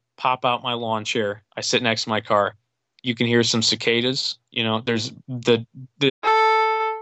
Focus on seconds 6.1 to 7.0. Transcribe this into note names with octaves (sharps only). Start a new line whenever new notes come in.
A4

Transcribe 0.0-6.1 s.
pop out my lawn chair i sit next to my car. You can hear some cicadas you know there's the the